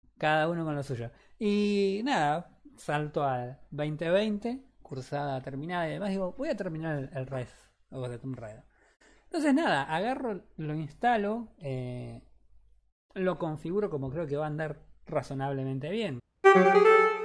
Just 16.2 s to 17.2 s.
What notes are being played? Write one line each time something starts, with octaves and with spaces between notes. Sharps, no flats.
G4
F#3
G4
G#4
A4